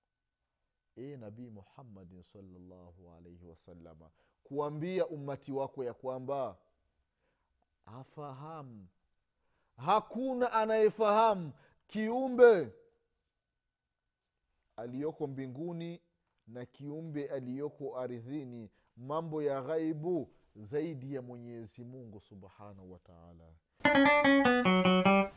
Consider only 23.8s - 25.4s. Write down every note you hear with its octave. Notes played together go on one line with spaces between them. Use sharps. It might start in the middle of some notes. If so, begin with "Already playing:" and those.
D4
C#4
D4
C#4
B3
F#3
F#3
G3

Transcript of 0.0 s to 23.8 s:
e nabii muhammadin salllahu alaihi wasalama kuambia ummati wako ya kwamba afahamu hakuna anayefahamu kiumbe aliyoko mbinguni na kiumbe aliyoko ardhini. Mambo ya ghaibu zaidi ya mwenyezi mungu subhanahu wataala